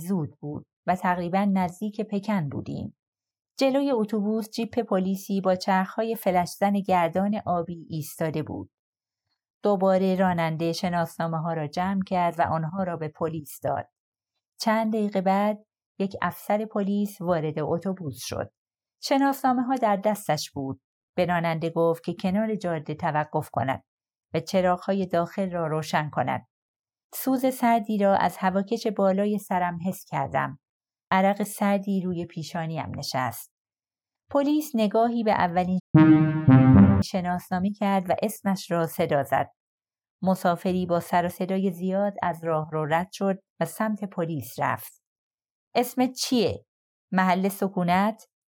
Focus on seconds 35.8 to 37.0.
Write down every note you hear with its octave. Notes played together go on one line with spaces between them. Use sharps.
D#3
C3
G2